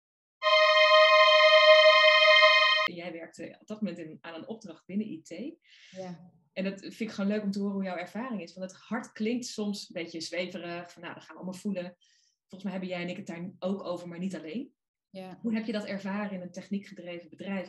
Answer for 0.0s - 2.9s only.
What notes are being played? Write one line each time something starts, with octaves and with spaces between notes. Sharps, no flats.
D#5 C6